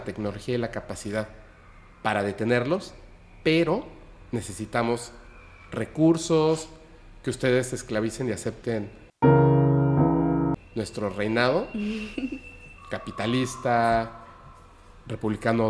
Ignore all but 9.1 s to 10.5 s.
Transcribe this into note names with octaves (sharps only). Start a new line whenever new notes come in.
C#2 C#3 E3 A#4
C#2 C#3 E3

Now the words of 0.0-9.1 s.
tecnología y la capacidad para detenerlos, pero necesitamos recursos, que ustedes esclavicen y acepten